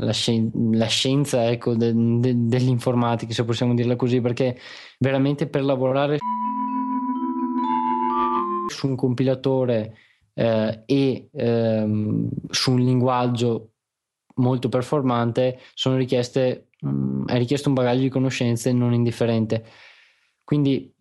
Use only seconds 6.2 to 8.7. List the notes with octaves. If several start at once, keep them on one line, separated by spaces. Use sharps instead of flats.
A3 B5
C4
C4
B3
E4
B3
B5
B3 A5
F4 B5
F4 D6
G#3 C6